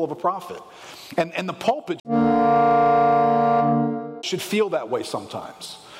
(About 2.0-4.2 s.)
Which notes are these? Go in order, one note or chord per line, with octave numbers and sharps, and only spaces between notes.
D3 A#3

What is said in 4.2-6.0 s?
should feel that way sometimes.